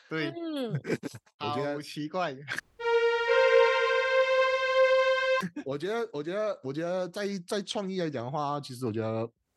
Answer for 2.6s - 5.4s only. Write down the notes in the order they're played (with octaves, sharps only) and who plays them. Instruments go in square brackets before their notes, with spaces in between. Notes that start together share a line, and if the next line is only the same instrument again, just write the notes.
[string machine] A#4
C5
C5